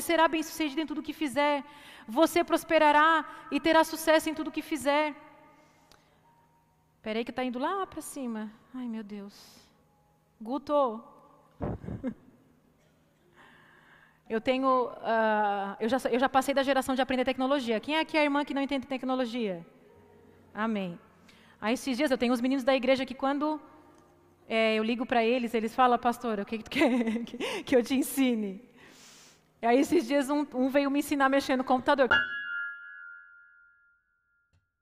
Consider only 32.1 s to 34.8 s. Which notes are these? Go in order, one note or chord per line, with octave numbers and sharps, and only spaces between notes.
F6 F#6 G#6 F7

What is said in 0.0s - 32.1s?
será bem-sucedido em tudo que fizer, você prosperará e terá sucesso em tudo que fizer. Peraí que está indo lá para cima. Ai, meu Deus. Guto. Eu tenho, uh, eu, já, eu já passei da geração de aprender tecnologia. Quem é aqui a irmã que não entende tecnologia? Amém. Aí esses dias eu tenho os meninos da igreja que quando é, eu ligo para eles, eles falam, pastora, o que, que tu quer que eu te ensine? E aí esses dias um, um, veio me ensinar mexer no computador,